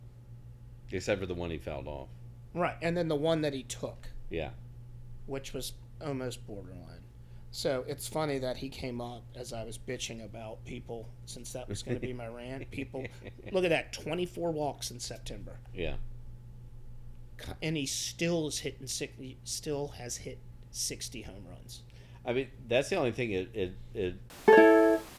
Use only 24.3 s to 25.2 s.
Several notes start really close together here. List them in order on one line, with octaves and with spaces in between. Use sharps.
A4 C#5 E4